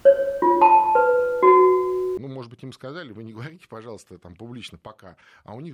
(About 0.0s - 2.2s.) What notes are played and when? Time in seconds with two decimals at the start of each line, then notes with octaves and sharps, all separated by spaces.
0.05 C#5
0.42 F4
0.62 A5
0.95 B4
1.43 F#4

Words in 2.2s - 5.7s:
Ну, может быть, им сказали, вы не говорите, пожалуйста, там публично пока, а у них